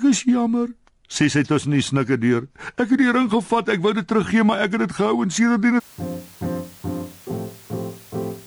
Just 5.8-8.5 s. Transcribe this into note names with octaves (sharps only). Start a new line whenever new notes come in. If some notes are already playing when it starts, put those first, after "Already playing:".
G2 F3 C4
G2 F3 C4
G2 F3 C4
A2 F3 A3 C4 G4
A2 F3 A3 C4 G4
A2 F3 A3 C4 G4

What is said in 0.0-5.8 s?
is jammer, sê sy tussen die snikke deur. Ek het die ring gevat, ek wou dit teruggee, maar ek het dit gehou en sedertdien